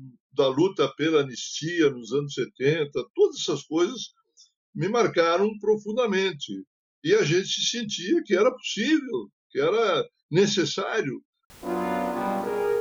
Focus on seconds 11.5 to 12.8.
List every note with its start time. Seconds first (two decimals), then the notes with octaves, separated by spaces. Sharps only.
11.64 F#2 F#3 B3 D4 F4
12.14 C#2 B2 G3
12.44 G#4 A#4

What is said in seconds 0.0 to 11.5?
da luta pela anistia nos anos 70, todas essas coisas me marcaram profundamente. E a gente sentia que era possível, que era necessário